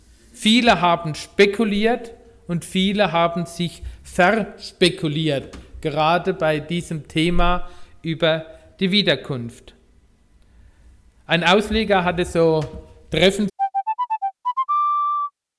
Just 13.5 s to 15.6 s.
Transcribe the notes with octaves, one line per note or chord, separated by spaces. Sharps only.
G5
G5
A5
B5
A5
G5
B5
C6
D6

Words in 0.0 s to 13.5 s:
Viele haben spekuliert und viele haben sich verspekuliert, gerade bei diesem Thema über die Wiederkunft. Ein Ausleger hatte so treffend